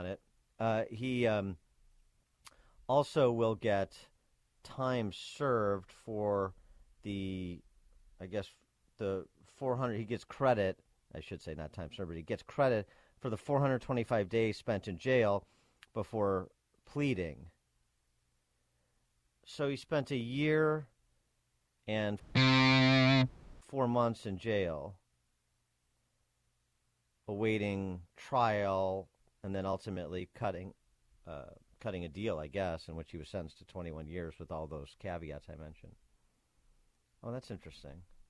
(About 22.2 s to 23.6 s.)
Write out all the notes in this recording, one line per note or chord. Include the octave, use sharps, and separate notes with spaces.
C3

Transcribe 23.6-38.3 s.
four months in jail awaiting trial and then ultimately cutting uh, cutting a deal, I guess, in which he was sentenced to 21 years with all those caveats I mentioned. Oh, that's interesting.